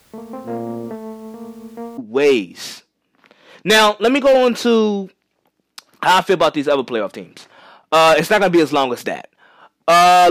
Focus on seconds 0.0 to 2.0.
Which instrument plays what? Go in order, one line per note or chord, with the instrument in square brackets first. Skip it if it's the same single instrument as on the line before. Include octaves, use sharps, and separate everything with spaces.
[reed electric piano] A3
A#3
C4
[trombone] A#2 [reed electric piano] A#3
[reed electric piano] A3
A#3
A#3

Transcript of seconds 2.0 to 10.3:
ways. Now, let me go into how I feel about these other playoff teams. Uh, it's not going to be as long as that. Uh,